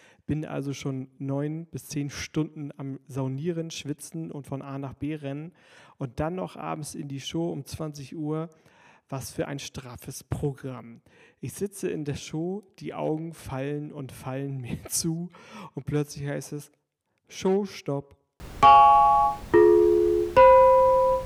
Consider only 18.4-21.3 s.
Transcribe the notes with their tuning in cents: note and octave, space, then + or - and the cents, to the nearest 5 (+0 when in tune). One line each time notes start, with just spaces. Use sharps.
F5 -25 G#5 +0 C#6 +20
F4 +0 G#4 +35
C5 +0 B5 +0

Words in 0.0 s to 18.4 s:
Bin also schon neun bis zehn Stunden am Saunieren, Schwitzen und von A nach B rennen und dann noch abends in die Show um 20 Uhr. Was für ein straffes Programm. Ich sitze in der Show, die Augen fallen und fallen mir zu und plötzlich heißt es, Show, stopp.